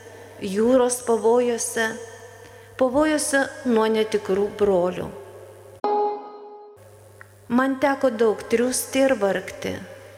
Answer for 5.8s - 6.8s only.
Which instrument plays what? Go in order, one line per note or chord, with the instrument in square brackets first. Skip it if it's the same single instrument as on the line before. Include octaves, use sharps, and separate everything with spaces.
[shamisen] G#4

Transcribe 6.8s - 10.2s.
Man teko daug triusti ir vargti,